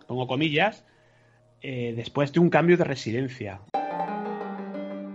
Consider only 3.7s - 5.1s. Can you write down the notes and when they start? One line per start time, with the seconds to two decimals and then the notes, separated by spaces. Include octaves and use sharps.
3.74 D4 G5
3.91 F3
4.00 G5
4.08 G#3
4.25 A#3
4.41 G3
4.58 G3
4.74 D4
4.91 G3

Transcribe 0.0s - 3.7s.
pongo comillas, eh, después de un cambio de residencia.